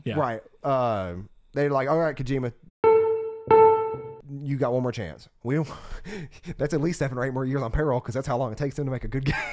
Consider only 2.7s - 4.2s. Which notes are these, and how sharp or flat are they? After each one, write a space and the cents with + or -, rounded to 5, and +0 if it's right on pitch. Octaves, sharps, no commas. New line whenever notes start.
A4 +20
A4 +10